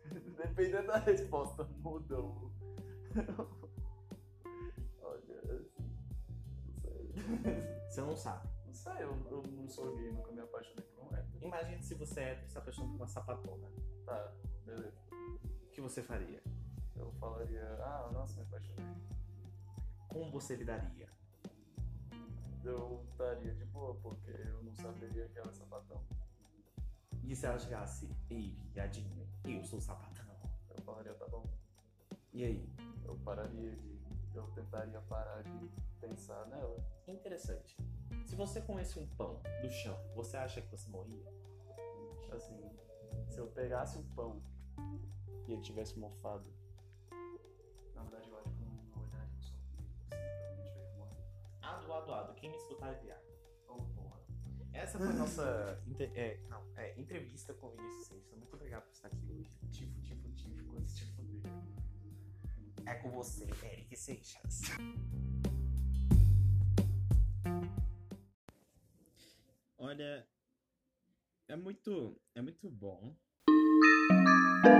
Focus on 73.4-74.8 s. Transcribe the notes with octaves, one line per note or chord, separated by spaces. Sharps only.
D#4
D#6 E6 A6 A#6 D#7
F#3
D6 D#6 G#6 A6
G#3 B3 D4 A#4 B4 F5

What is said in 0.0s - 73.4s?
dependendo da resposta, muda o. Olha, assim. Não sei. Você não sabe. Não sei, eu, eu não sou gay, nunca me apaixonei por um hétero. Imagine se você é hétero e se apaixona por uma sapatona. Tá, beleza. O que você faria? Eu falaria, ah, nossa, me apaixonei. Como você lidaria? Eu estaria de boa, porque eu não saberia que ela é sapatão. E se ela chegasse, ei, viadinho, eu sou sapatão. Eu falaria, tá bom. E aí? Eu pararia de. Eu tentaria parar de pensar nela. Interessante. Se você comesse um pão do chão, você acha que você morria? Assim, se eu pegasse o pão e ele tivesse mofado. Na verdade, eu acho que eu não olharia o som. Provavelmente eu ia morrer. Ado, ado, ado. Quem me escutar é viado. Oh, porra. Essa foi a nossa inte- é, não, é, entrevista com o Vinícius Seixas. Muito obrigado por estar aqui hoje. Tifo, tifo, tifo, coisa tifo dele. É com você, Eric Seixas. Olha, é muito, é muito bom.